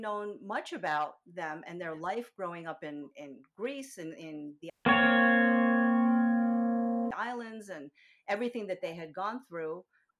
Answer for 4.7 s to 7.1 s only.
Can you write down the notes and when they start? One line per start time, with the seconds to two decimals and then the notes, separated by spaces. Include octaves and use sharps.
4.86 A#3 C4 C#5